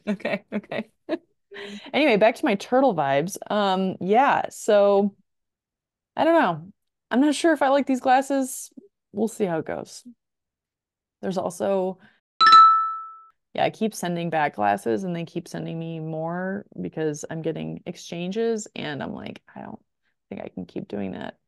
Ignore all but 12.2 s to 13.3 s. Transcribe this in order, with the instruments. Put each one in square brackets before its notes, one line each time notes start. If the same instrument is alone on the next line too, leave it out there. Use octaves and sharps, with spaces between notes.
[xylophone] E6
A6
E6